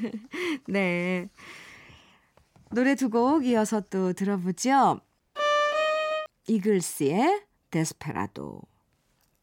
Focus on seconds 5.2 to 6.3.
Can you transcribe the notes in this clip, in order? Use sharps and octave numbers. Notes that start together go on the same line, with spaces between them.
D5
D#5